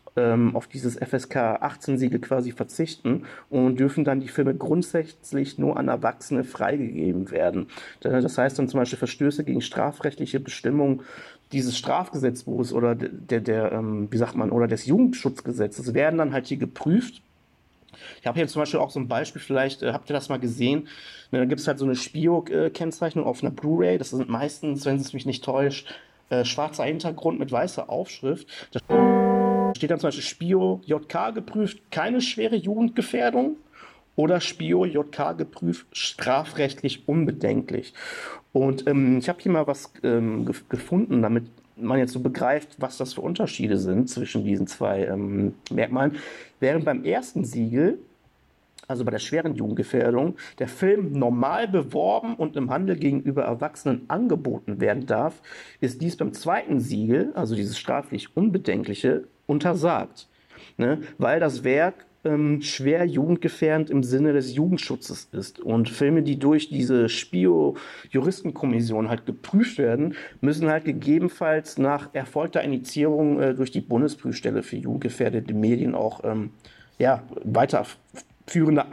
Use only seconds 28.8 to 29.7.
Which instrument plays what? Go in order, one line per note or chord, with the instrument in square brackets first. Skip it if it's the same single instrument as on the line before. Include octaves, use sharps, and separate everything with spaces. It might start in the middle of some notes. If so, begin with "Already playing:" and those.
[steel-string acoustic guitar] G3 A#3 B3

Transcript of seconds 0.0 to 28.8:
ähm, auf dieses FSK 18 Siegel quasi verzichten und dürfen dann die Filme grundsätzlich nur an Erwachsene freigegeben werden. Das heißt dann zum Beispiel Verstöße gegen strafrechtliche Bestimmungen dieses Strafgesetzbuches oder der, der, der ähm, wie sagt man, oder des Jugendschutzgesetzes werden dann halt hier geprüft ich habe hier zum Beispiel auch so ein Beispiel, vielleicht äh, habt ihr das mal gesehen. Ne, da gibt es halt so eine Spio-Kennzeichnung auf einer Blu-ray. Das sind meistens, wenn es mich nicht täuscht, äh, schwarzer Hintergrund mit weißer Aufschrift. Da